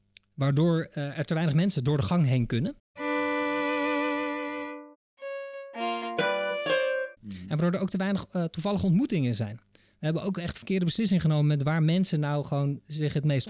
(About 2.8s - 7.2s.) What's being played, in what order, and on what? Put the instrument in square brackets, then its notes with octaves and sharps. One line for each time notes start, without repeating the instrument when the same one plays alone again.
[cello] D4 B4
[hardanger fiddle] C#5
A#3 F4
[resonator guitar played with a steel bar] G3 B4 [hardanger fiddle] D5
[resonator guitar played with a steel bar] C5 C#5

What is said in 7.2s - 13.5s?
En waardoor er ook te weinig eh, toevallige ontmoetingen zijn. We hebben ook echt verkeerde beslissingen genomen met waar mensen nou gewoon zich het meest